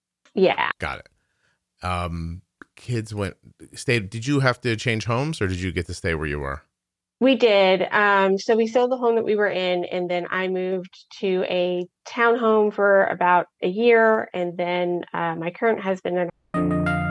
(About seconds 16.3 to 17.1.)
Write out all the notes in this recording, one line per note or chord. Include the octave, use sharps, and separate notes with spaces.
F2 D3 F3 D#5
D#5
F5